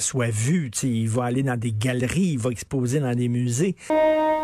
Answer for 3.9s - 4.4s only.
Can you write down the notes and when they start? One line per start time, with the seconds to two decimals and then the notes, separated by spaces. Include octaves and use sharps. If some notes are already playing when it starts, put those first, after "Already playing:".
Already playing: D#4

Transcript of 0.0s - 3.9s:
soit vu. Il va aller dans des galeries, il va exposer dans des musées.